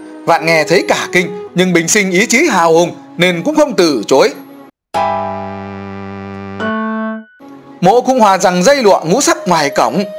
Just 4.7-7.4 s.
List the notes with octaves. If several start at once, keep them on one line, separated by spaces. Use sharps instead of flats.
G2 E5 G5 G#5 B5 D6
A3 F#6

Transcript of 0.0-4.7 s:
Vạn nghe thấy cả kinh, Nhưng bình sinh ý chí hào hùng, nên cũng không từ chối.